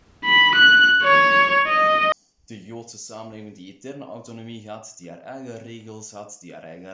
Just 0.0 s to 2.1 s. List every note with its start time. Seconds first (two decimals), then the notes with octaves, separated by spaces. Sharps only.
0.25 B5
0.55 F#6
1.03 C#5
1.67 D#5